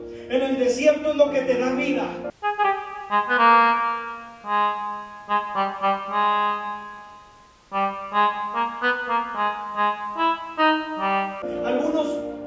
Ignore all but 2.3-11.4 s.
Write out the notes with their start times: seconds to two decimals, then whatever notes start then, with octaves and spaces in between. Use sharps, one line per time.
2.43 G#4
2.59 G#4
2.64 G4
3.11 G#3
3.29 B3
3.38 A#3
4.47 G#3
5.29 G#3
5.56 G3
5.83 G3
6.10 G#3
7.73 G3
8.14 G#3
8.55 A#3
8.82 B3
9.09 A#3
9.36 G#3
9.77 G#3
10.18 E4
10.59 D#4
10.99 G3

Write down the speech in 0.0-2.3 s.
En el desierto es lo que te da vida.